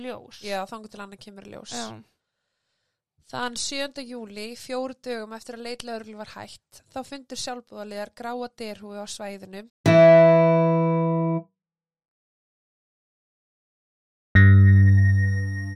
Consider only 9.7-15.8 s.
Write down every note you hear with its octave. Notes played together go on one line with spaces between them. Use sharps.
E3 E4
G2 A#6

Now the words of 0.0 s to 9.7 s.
ljós. já, þangur til annað kemur í ljós. Já. Þann 7. júli, fjóru dögum eftir að leitlauruglu var hætt, þá fundur sjálfbúðaliðar gráa derhúi á svæðinu